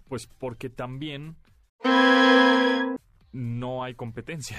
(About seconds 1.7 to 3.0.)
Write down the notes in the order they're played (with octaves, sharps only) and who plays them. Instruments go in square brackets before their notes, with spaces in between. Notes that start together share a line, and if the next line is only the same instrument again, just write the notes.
[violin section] A#3 B4 G#6 [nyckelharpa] C4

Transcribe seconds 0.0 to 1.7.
Pues porque también